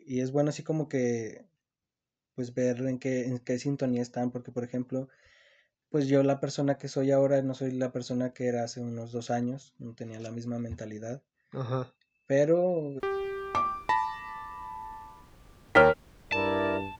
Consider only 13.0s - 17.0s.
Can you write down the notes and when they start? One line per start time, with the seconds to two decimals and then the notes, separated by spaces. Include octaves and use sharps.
13.03 G4
13.55 D6
13.89 A5 B5 A#6
15.75 D#2 A#4 C#5 G5 F6 B6
16.32 G2 E4 A#4 D5 A5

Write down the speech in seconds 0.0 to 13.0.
y es bueno así como que pues ver en qué, en qué sintonía están, porque por ejemplo, pues yo la persona que soy ahora no soy la persona que era hace unos dos años, no tenía la misma mentalidad, ajá. pero